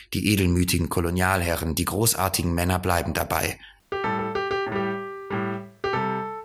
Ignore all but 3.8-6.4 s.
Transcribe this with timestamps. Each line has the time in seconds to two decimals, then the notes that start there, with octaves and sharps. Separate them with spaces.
3.92 G4
4.04 A2 G3 A4
4.19 A4
4.35 G4
4.51 G4
4.67 A2
4.72 G3 G4
5.30 A2 G3
5.84 G4
5.93 C3 G3 A4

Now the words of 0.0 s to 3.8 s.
die edelmütigen Kolonialherren, die großartigen Männer bleiben dabei.